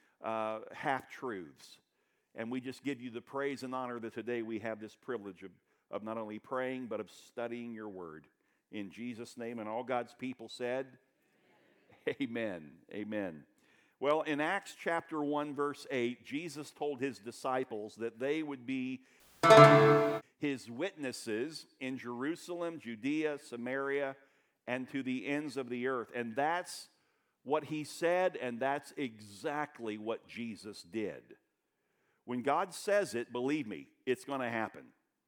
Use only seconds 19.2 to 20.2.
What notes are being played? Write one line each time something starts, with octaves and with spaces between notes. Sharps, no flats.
E3
A3
D3
A2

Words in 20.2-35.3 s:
his witnesses in Jerusalem, Judea, Samaria, and to the ends of the earth. And that's what he said, and that's exactly what Jesus did. When God says it, believe me, it's going to happen.